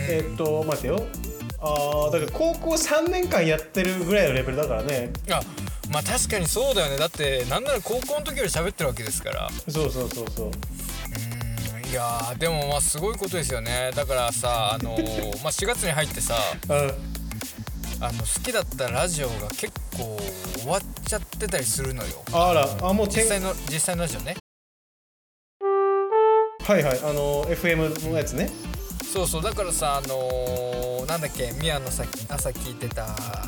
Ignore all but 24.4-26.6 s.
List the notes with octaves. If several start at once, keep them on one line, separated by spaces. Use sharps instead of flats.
G4
A4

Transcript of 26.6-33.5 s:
はいはいあの FM のやつね。そうそうだからさあのーなんだっけ宮のさ朝聞いてた。